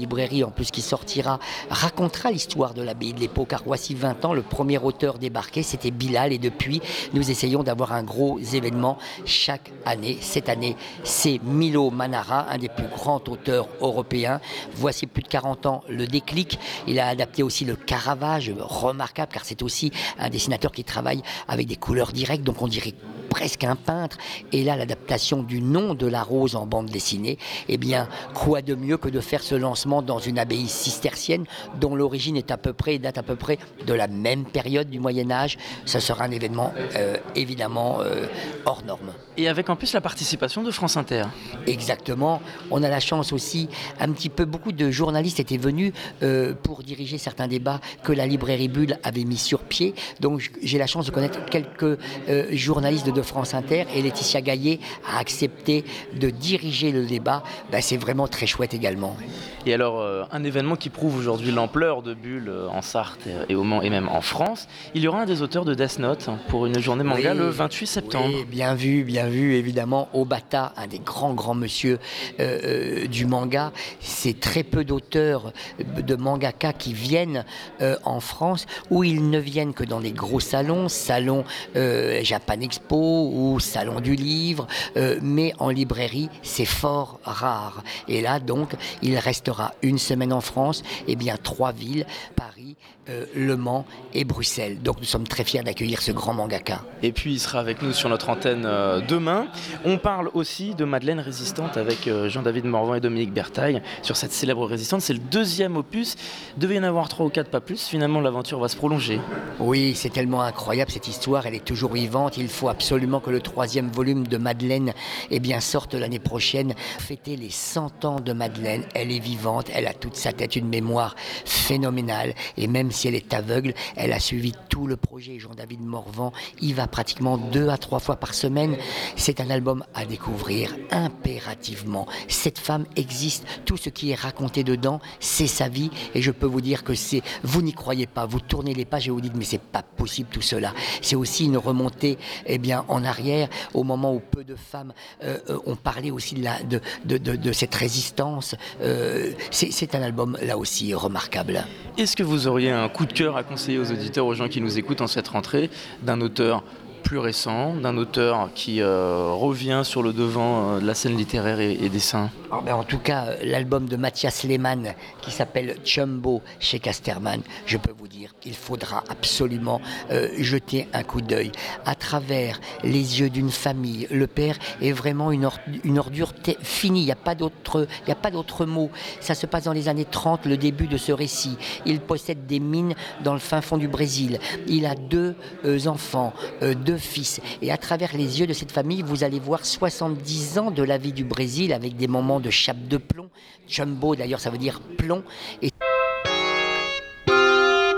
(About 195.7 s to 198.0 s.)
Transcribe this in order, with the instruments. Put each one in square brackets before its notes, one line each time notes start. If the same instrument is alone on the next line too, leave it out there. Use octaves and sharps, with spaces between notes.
[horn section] C5 E5
[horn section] D#3 F#3 G#4 [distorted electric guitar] C#5
[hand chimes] G#6
[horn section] C4 [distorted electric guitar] F4 [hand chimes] G4 D#6 F6